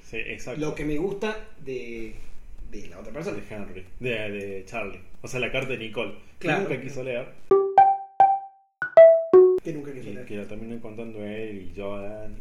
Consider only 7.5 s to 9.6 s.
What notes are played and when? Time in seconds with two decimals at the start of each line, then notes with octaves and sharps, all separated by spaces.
7.51 G4
7.78 G5
8.20 G5
8.82 F#6
8.97 E5
9.34 F#4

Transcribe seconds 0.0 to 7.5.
Sí, exacto. Lo que me gusta de, de la otra persona. de Henry, de, de Charlie. O sea, la carta de Nicole. Claro. Que nunca quiso leer.